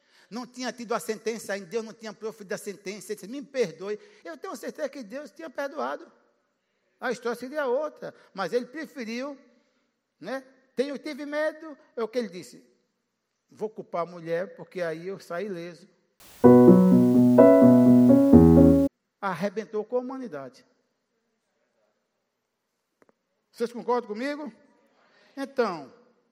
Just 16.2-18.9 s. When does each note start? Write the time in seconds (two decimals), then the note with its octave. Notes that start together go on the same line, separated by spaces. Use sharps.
16.44 B2 F#4 B4
16.68 F#3
16.91 B2
17.14 B2
17.38 C#4 B4 E5
17.62 B2
17.86 B2
18.09 C#4
18.33 E2
18.56 C#4